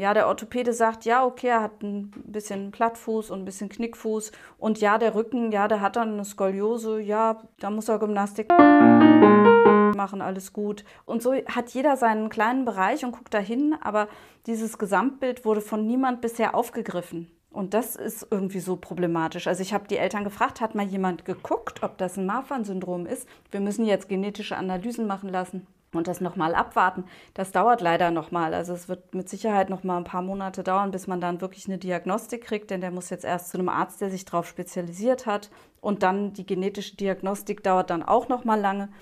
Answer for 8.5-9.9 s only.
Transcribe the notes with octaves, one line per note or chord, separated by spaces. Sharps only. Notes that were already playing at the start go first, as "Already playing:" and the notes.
Already playing: F4
D4
A#2
D#4
G#3
A#4
G#3